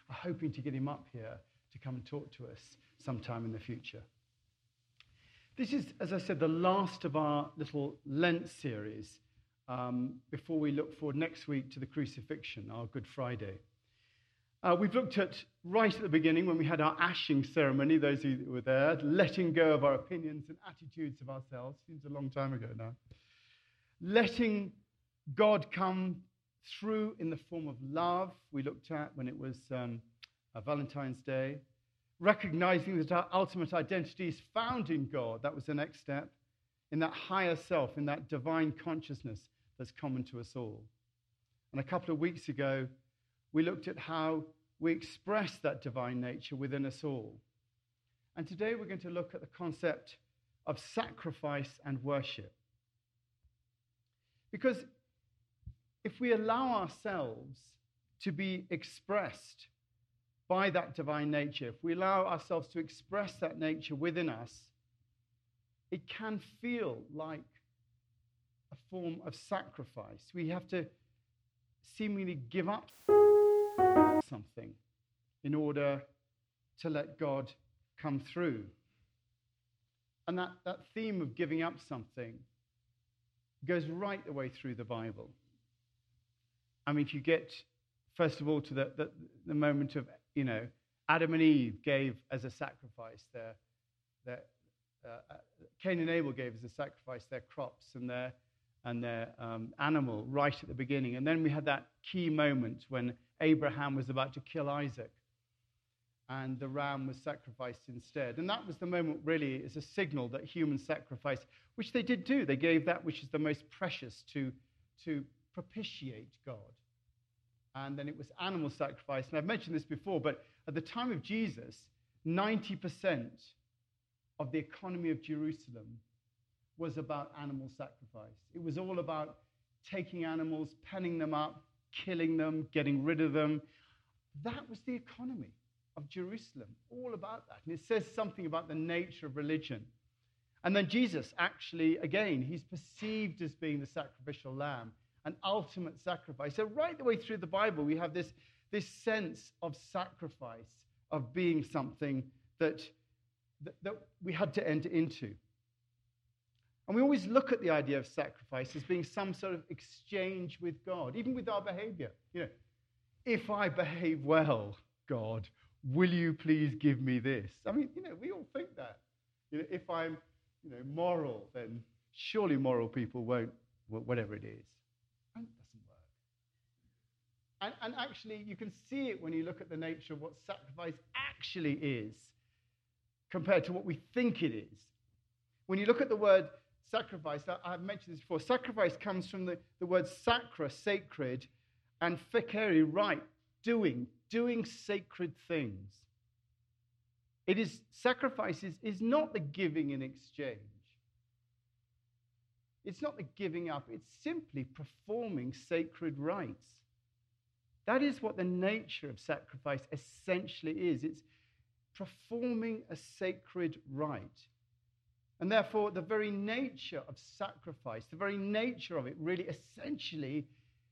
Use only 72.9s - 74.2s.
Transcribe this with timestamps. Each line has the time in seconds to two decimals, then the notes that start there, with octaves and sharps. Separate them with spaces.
73.09 G#4
73.78 F#4
73.96 D#4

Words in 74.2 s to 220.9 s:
something in order to let God come through. And that, that theme of giving up something goes right the way through the Bible. I mean, if you get, first of all, to the, the, the moment of, you know, Adam and Eve gave as a sacrifice their, their uh, uh Cain and Abel gave as a sacrifice their crops and their and their um, animal right at the beginning. And then we had that key moment when Abraham was about to kill Isaac and the ram was sacrificed instead. And that was the moment, really, as a signal that human sacrifice, which they did do, they gave that which is the most precious to, to propitiate God. And then it was animal sacrifice. And I've mentioned this before, but at the time of Jesus, 90% of the economy of Jerusalem was about animal sacrifice. It was all about taking animals, penning them up, killing them, getting rid of them. That was the economy of Jerusalem, all about that. And it says something about the nature of religion. And then Jesus, actually, again, he's perceived as being the sacrificial lamb, an ultimate sacrifice. So, right the way through the Bible, we have this, this sense of sacrifice, of being something that, that, that we had to enter into. And we always look at the idea of sacrifice as being some sort of exchange with God, even with our behavior. You know, if I behave well, God, will you please give me this? I mean, you know, we all think that. You know, if I'm, you know, moral, then surely moral people won't, whatever it is. And it doesn't work. And, and actually, you can see it when you look at the nature of what sacrifice actually is compared to what we think it is. When you look at the word sacrifice, I've mentioned this before, sacrifice comes from the, the word sacra, sacred, and facere, right, doing, doing sacred things. It is sacrifices is not the giving in exchange. It's not the giving up, it's simply performing sacred rites. That is what the nature of sacrifice essentially is. It's performing a sacred rite. And therefore, the very nature of sacrifice, the very nature of it, really essentially